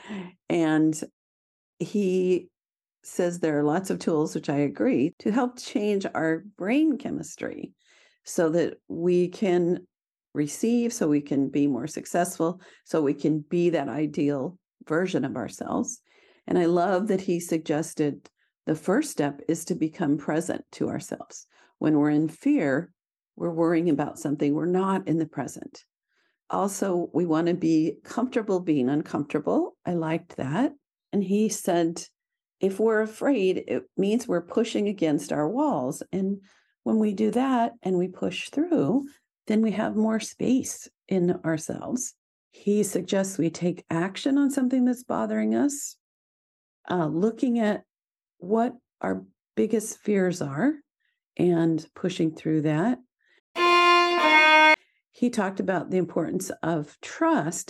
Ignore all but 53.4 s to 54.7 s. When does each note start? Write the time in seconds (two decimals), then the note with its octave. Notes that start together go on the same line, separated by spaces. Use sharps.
53.57 F4
54.19 D#4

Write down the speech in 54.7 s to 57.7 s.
He talked about the importance of trust.